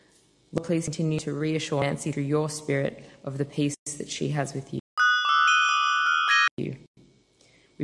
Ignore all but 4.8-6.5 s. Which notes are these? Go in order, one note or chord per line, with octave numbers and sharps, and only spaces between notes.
D#6 F#6
D6 E6
D#7 G7
D#6
F6
E6 G#6 A#6 D#7 G7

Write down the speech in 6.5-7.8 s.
you. We